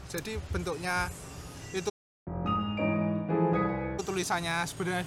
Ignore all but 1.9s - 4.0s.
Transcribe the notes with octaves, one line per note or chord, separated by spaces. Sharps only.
F1
G#2 D#6 F7
G#2 E3 D#4 C#5 D#5 D7
E3 F3 G#4 A4
C2 B4 D#6 G#6 B6 C#7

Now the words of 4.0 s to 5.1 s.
tulisannya sebenarnya